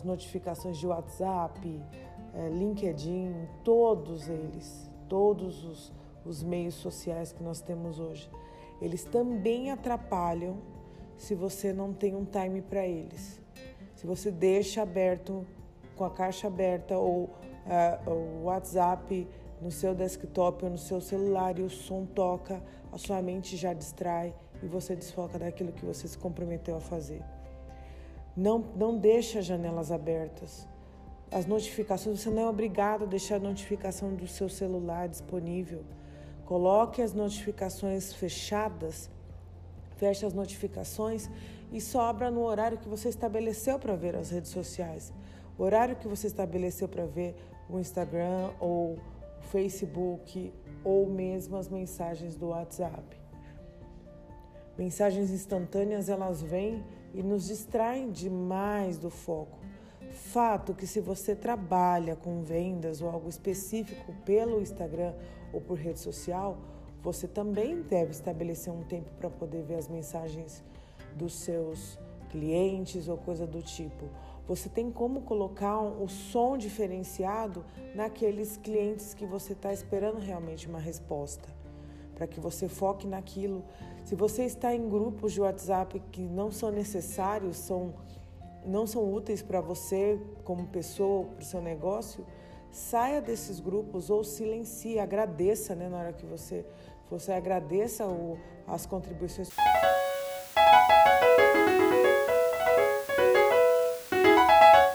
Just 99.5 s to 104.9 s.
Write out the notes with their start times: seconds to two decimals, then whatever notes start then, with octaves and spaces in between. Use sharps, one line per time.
99.58 G#5
99.66 F#5
99.74 E5
99.83 C#5 F#5
100.57 E5 G#5
100.67 G#5
100.73 F#5 B5
100.89 E5 G#5
101.05 C#5 F#5
101.22 B4 E5
101.38 G#4 C#5
101.54 E4 G#4
101.67 F#4
101.79 E4 G#4
101.91 F#4 B4
102.04 G#4 C#5
102.28 B4 E5
102.53 E5
102.60 F#5
102.66 B4 E5
102.77 G#4 C#5
103.09 C#5
103.18 F#4 B4
103.34 G#4 C#5
103.50 B4 E5
104.12 F#4
104.24 E4 G#4
104.37 F#5 B5
104.49 E5 G#5
104.61 E5 G#5
104.73 C#5 F#5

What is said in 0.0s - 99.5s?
notificações de WhatsApp, é, LinkedIn, todos eles, todos os, os meios sociais que nós temos hoje, eles também atrapalham se você não tem um time para eles. Se você deixa aberto, com a caixa aberta ou uh, o WhatsApp no seu desktop ou no seu celular e o som toca, a sua mente já distrai e você desfoca daquilo que você se comprometeu a fazer. Não, não deixa janelas abertas. As notificações, você não é obrigado a deixar a notificação do seu celular disponível. Coloque as notificações fechadas, feche as notificações e só abra no horário que você estabeleceu para ver as redes sociais. O horário que você estabeleceu para ver o Instagram ou o Facebook ou mesmo as mensagens do WhatsApp. Mensagens instantâneas elas vêm e nos distraem demais do foco. Fato que se você trabalha com vendas ou algo específico pelo Instagram ou por rede social, você também deve estabelecer um tempo para poder ver as mensagens dos seus clientes ou coisa do tipo. Você tem como colocar o um, som diferenciado naqueles clientes que você está esperando realmente uma resposta, para que você foque naquilo. Se você está em grupos de WhatsApp que não são necessários, são não são úteis para você como pessoa, para o seu negócio, saia desses grupos ou silencie, agradeça, né, na hora que você você agradeça o, as contribuições